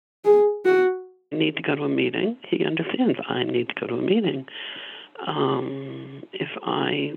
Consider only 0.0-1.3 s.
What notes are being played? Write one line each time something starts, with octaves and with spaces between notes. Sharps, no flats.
G#4
F#4